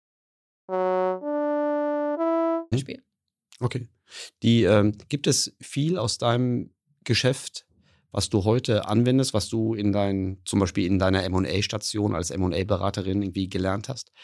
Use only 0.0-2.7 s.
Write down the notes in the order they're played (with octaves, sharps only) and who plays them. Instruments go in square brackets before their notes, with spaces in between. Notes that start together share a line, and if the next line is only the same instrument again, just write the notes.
[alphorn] F#3
D4
E4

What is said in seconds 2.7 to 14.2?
Beispiel. Okay. Die, ähm, gibt es viel aus deinem Geschäft, was du heute anwendest, was du in dein, zum Beispiel in deiner M&A-Station als M&A-Beraterin irgendwie gelernt hast?